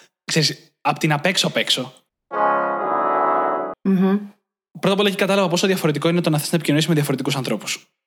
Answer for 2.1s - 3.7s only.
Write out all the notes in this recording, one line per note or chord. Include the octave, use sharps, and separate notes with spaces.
C#3 F3 G#3 B3 C#4
G#1 D3 F#3 E4 G#4